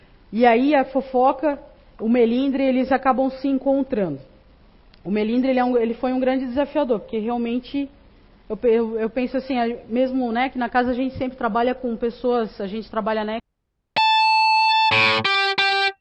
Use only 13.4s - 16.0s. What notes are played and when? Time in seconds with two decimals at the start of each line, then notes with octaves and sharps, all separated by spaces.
13.98 A5
14.92 A2
15.25 G4
15.59 G4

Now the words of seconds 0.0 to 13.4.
E aí a fofoca, o melindre, eles acabam se encontrando. O melindre ele, é um, ele foi um grande desafiador, porque realmente eu, eu, eu, penso assim, mesmo né, que na casa a gente sempre trabalha com pessoas, a gente trabalha né,